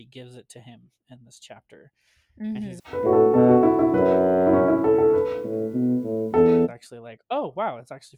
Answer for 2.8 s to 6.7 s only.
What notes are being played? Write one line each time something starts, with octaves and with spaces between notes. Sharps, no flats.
B4
A2 F#4
A4
B2 A4
F#4
E4
E4
F#2 B4
E4
C#4
E4
A4
A4
B4
A2
B2
A2
E2 A4